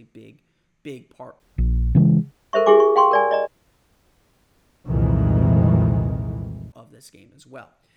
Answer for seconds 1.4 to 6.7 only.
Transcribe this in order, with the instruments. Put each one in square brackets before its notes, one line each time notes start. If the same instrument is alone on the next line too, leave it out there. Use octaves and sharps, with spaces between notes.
[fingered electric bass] A#1
C#3 E3 F#3 G#3
[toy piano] A4 A#4 C5 E5 C#6
E4 G4 G#4 G#5 D6
C#6
F5 G5 C6 C#6
A#4 D5 G#5
D5 D#5 A#5
[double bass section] C2 F2 A#2 D#3 E3 G#3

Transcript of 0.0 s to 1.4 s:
a big, big part